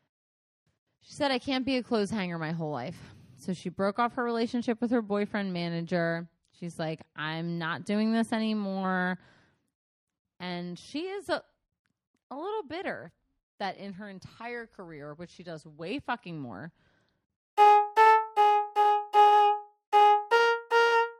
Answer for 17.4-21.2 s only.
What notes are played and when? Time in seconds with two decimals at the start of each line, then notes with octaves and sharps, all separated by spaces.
17.58 G#4
17.97 A4
18.37 G#4
18.76 G#4
19.14 G#4
19.93 G#4
20.32 A#4
20.72 A#4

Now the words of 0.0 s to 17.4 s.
She said, I can't be a clothes hanger my whole life. So she broke off her relationship with her boyfriend manager. She's like, I'm not doing this anymore. And she is a, a little bitter that in her entire career, which she does way fucking more,